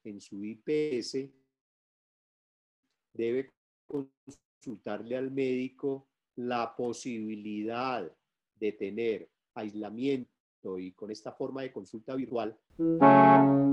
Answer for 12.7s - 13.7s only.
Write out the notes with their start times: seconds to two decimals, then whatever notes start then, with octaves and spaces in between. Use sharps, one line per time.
12.79 E3
13.01 C#3 F#3 A3 C#4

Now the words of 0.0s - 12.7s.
en su IPS debe consultarle al médico la posibilidad de tener aislamiento y con esta forma de consulta virtual,